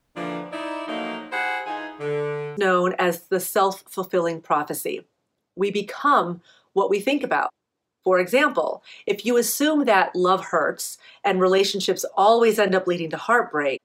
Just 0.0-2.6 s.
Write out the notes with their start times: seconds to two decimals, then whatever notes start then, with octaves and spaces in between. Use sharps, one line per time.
0.16 A#2 D3 E3 F3 D4 D5
0.52 D#4 E4 D5
0.87 F3 F#3 A3 A#3 D#4
1.32 E4 G4 G#4 C5 F#5
1.66 E3 D#4 F4 G#4 G#5
2.00 D3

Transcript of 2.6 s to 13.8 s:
known as the self fulfilling prophecy we become what we think about. For example, if you assume that love hurts and relationships always end up leading to heartbreak,